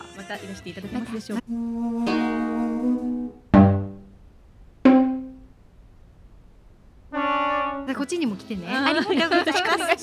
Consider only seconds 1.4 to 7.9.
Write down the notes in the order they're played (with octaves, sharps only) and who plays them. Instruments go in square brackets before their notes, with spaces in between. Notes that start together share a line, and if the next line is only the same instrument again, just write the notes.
[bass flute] A#3
[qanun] G#3 D#4 F#4
[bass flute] B3
B3
[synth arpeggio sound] G2
C4
[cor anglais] C#4 [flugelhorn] D4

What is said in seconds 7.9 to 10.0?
またこっちにも来てねあはありがとうございます。